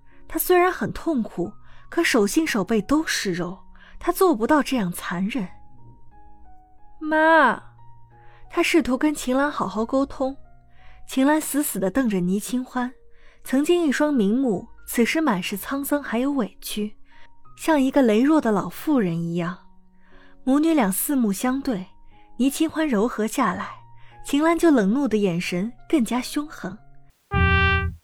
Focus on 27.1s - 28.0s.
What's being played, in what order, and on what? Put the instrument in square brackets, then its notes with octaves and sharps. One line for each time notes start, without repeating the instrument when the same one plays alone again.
[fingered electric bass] D#1 F2 [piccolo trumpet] G4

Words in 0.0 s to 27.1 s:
她虽然很痛苦，可手心手背都是肉，他做不到这样残忍。妈，他试图跟秦岚好好沟通，秦岚死死地瞪着倪清欢，曾经一双明目，此时满是沧桑还有委屈，像一个羸弱的老妇人一样。母女俩四目相对，倪清欢柔和下来，秦岚就冷怒的眼神更加凶狠，